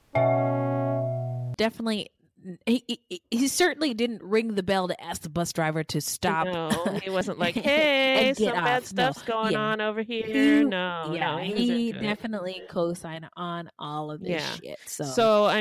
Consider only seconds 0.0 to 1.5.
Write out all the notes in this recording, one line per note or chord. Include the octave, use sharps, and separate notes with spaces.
B2 C#4 E5